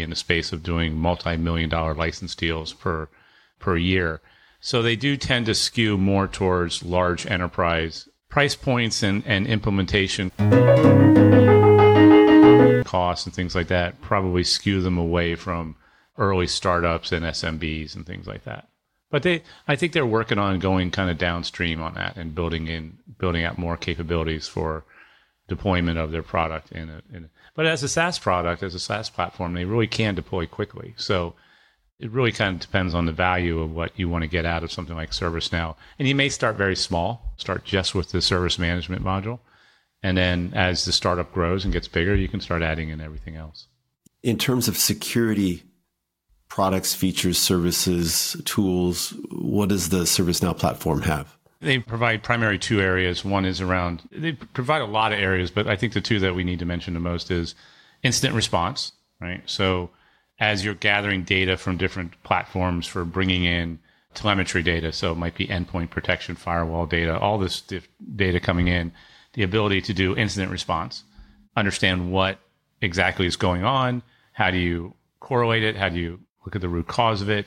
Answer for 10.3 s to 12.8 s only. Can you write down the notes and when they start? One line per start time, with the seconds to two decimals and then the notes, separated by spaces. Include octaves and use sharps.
10.39 G#2
10.51 B2 B3
10.67 C#5
10.77 D#3
10.83 G#2 C#3 B3
10.99 D#4
11.16 G#2 B3
11.32 B3
11.48 G#4
11.63 G#4
11.78 G#4
11.95 D#4
12.11 G#4
12.27 D#4
12.42 B2 G#4
12.59 B3